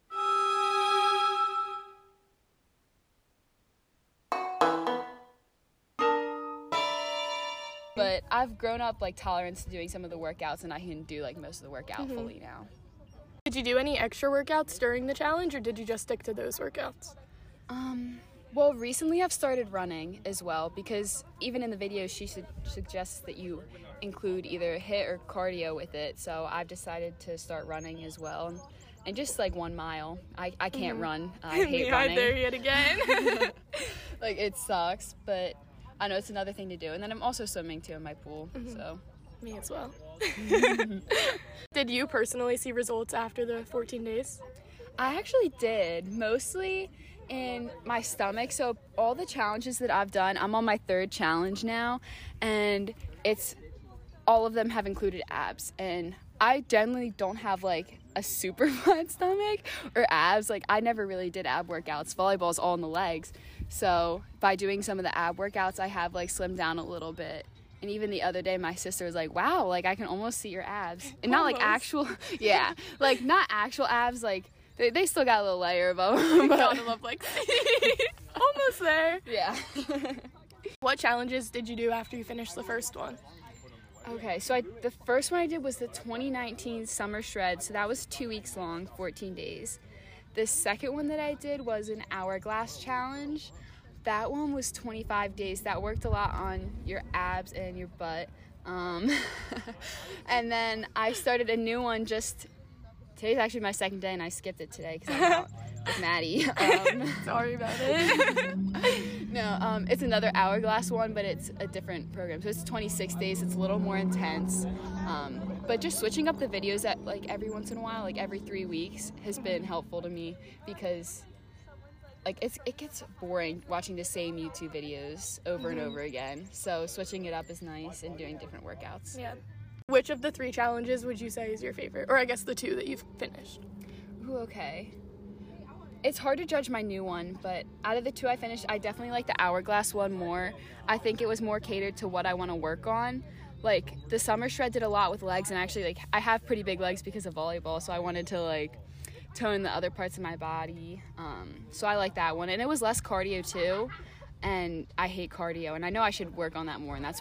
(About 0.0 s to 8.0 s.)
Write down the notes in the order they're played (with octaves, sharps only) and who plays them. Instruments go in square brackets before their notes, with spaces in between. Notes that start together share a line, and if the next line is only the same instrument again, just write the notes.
[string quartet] G4 G#5 D#6 [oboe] E6
[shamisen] F#4
E3
B3
[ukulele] D4 A#4 A5 [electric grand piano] D#6
[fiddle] D5 A#5 [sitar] E5 [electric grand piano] B5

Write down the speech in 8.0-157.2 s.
But I've grown up like tolerance to doing some of the workouts, and I can do like most of the workout Mm-hmm. fully now. Did you do any extra workouts during the challenge or did you just stick to those workouts? Um, well, recently I've started running as well because even in the video she su- suggests that you include either a HIIT or cardio with it. So I've decided to start running as well, and, just like one mile. I, I can't mm-hmm. run. I hate Me running. there yet again. Like it sucks, but I know it's another thing to do. And then I'm also swimming too in my pool. Mm-hmm. So Me as well. did you personally see results after the 14 days? I actually did mostly in my stomach. So all the challenges that I've done, I'm on my third challenge now, and it's all of them have included abs. And I generally don't have like a super flat stomach or abs. Like I never really did ab workouts. Volleyball's all in the legs. So by doing some of the ab workouts, I have like slimmed down a little bit. And even the other day, my sister was like, "Wow, like I can almost see your abs, and not like actual, yeah, like not actual abs, like they, they still got a little layer above them. But, love like almost there. yeah. What challenges did you do after you finished the first one? okay, so I the first one I did was the 2019 summer shred. So that was two weeks long, 14 days. The second one that I did was an hourglass challenge. That one was 25 days. That worked a lot on your abs and your butt. Um, and then I started a new one just today's actually my second day, and I skipped it today because I'm out with Maddie. Um, Sorry about it. no, um, it's another hourglass one, but it's a different program. So it's 26 days. It's a little more intense. Um, but just switching up the videos at like every once in a while, like every three weeks, has been helpful to me because like it's it gets boring watching the same YouTube videos over and over again. So switching it up is nice and doing different workouts. yeah. Which of the three challenges would you say is your favorite? Or I guess the two that you've finished. Ooh, okay. It's hard to judge my new one, but out of the two I finished, I definitely like the hourglass one more. I think it was more catered to what I want to work on. Like the summer shred did a lot with legs, and actually, like I have pretty big legs because of volleyball, so I wanted to like tone the other parts of my body. Um, so I like that one, and it was less cardio too. And I hate cardio, and I know I should work on that more, and that's